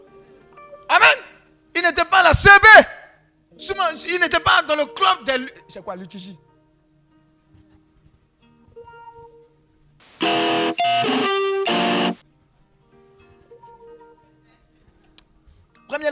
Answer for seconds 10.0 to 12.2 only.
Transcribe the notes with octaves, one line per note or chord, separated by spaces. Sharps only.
E4 G#4 B4 F5
B2 F5
B3 C4 G#4 A4
G4
F#3 A#3 D4 F4 A#4 F5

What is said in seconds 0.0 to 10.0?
Amen. Il n'était pas à la CB. Il n'était pas dans le club des... C'est quoi, l'UTJ